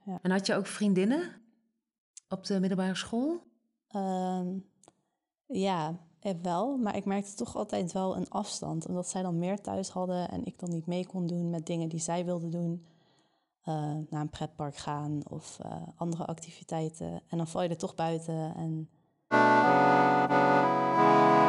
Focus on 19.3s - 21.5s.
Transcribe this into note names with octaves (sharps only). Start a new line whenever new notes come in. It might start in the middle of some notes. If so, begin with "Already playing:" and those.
Already playing: B2 A3 D4
C#3 F#3 B3
C#3 F#3 B3 D4
E4
C#3 E3 G#3 B3